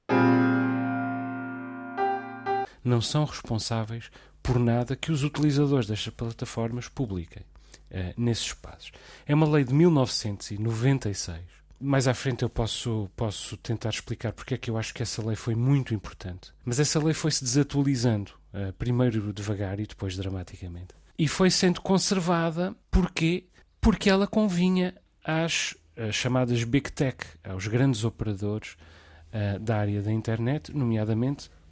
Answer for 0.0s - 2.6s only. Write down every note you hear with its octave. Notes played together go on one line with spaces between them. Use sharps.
A#2 G3 C4 F4 G#4
G4
G4